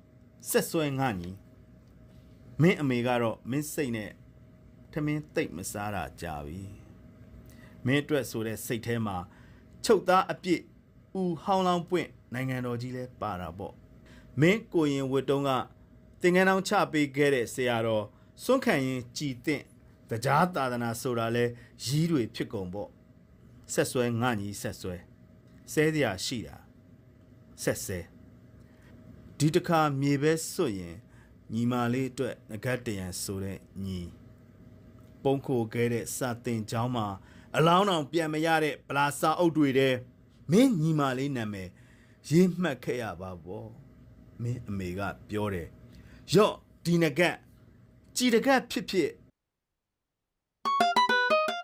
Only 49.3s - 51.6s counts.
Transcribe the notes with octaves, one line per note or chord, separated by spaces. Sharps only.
C#6
F5
B5
B4
D#5
F5